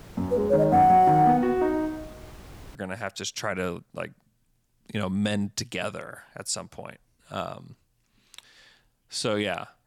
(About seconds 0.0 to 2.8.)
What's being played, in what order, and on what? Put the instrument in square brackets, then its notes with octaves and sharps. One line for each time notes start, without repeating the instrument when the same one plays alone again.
[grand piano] F#2
[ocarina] B4
[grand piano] G#3
[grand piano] D#3 [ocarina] C#5
[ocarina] D#5
[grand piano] F#2 [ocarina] F#5
[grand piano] F#3
D#3
B3
F#4
D#4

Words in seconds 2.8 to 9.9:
going to have to try to like, you know, mend together at some point. Um, so yeah.